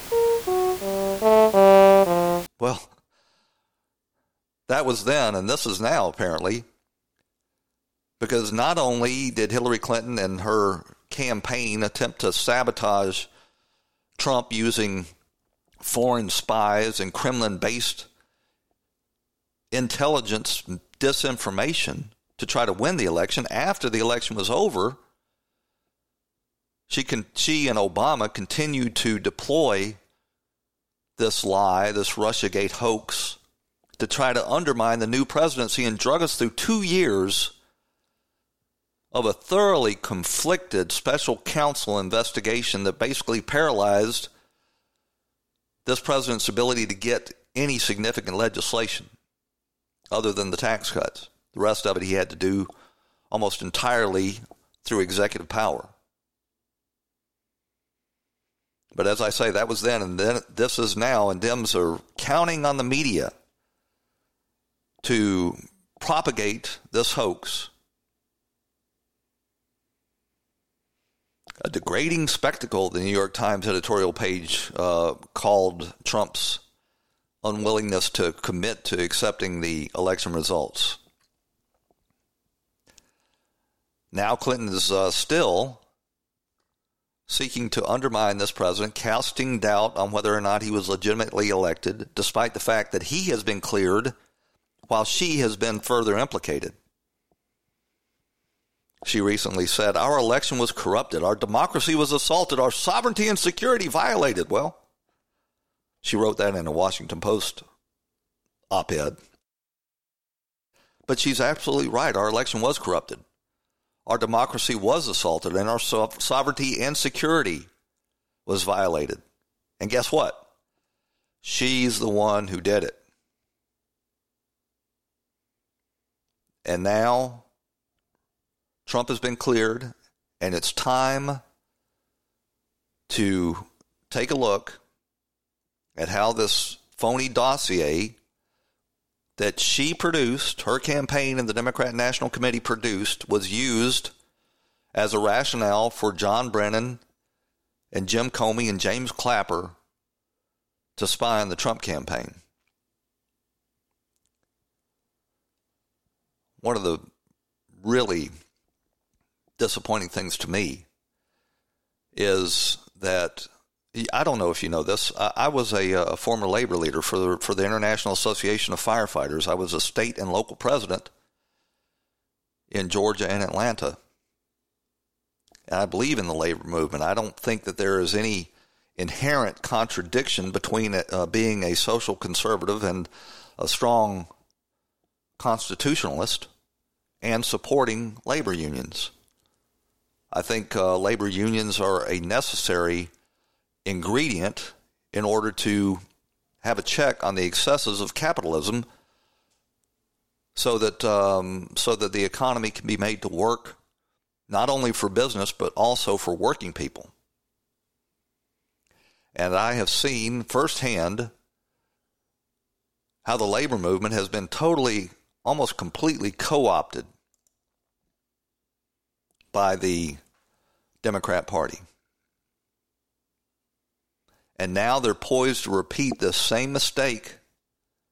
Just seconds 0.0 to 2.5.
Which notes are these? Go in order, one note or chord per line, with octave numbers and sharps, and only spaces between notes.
A#4
F#4
G3
A3
G3
F3